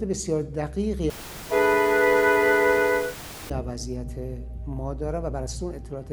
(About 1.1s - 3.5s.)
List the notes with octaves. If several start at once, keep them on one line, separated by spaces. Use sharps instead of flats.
A3 D4 G#4 B4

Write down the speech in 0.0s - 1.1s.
بسیار دقیقی